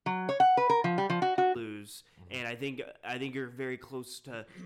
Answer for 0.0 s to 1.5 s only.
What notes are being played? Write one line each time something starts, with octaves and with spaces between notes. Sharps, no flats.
F#3
C#5
F#5
B4
A#4
F3
G3
F3
F#4
F#4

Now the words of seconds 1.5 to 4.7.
lose. Mm-hmm. And I think I think you're very close to